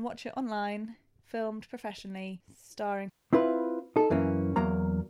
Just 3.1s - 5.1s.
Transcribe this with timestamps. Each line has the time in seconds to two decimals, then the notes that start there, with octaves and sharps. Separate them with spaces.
3.33 C4 E4 F4 B4
3.96 D#4 A4
4.10 F#2 E3 A#3 C#4
4.56 E2 F#3 A#3 A#5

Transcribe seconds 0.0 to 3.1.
watch it online, filmed professionally, starring